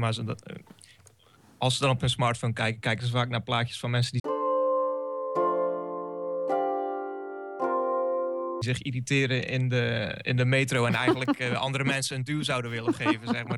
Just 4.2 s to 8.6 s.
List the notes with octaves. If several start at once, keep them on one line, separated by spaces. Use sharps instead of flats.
D4 A4 C5
F3 A3 D4 F4
D4 G4 D5 F5
C4 F4 A#4